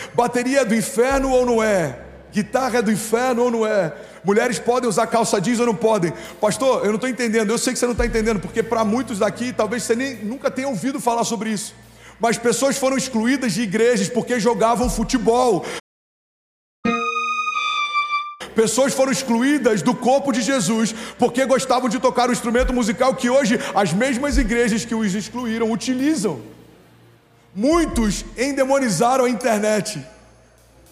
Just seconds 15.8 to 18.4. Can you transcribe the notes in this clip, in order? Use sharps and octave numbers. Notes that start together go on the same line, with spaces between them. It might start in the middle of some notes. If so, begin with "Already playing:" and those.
A#3 D#6
D6